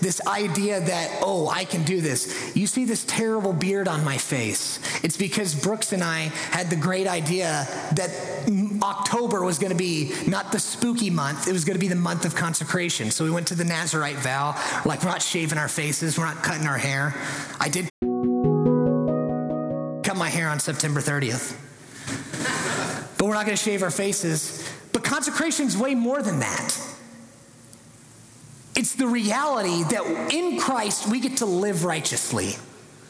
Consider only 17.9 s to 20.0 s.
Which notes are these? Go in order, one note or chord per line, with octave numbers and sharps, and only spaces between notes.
B3 F#4
B3 F#4
D#3 G#4
B3 B4
B3 C#5
D#4 D#5
B3 F#5
D#4 D#5
D#3 C#5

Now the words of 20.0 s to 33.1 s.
cut my hair on September 30th. But we're not going to shave our faces. But consecration's way more than that. It's the reality that in Christ we get to live righteously.